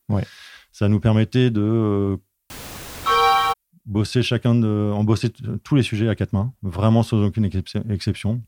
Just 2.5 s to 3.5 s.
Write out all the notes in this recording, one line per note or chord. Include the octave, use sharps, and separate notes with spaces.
A#4 G5 C#6 E6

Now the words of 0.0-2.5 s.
Ouais. Ça nous permettait de